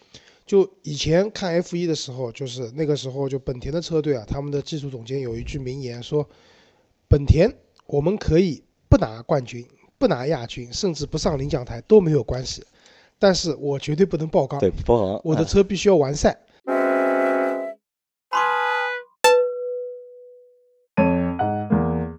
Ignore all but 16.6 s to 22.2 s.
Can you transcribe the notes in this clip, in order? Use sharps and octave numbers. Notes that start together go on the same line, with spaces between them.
G#3 C4 C#4 F#4 B4 E5
B4 G#5 A5 B5 C6 D6 D#6 F6
B4 A5
F2 C#5 A5 D#7
G#2 F#5
E2 A#3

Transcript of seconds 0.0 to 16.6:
就以前看 F 一的时候，就是那个时候就本田的车队啊，他们的技术总监有一句名言说：“本田我们可以不拿冠军。”不拿亚军，甚至不上领奖台都没有关系，但是我绝对不能爆缸。对，爆缸，我的车必须要完赛。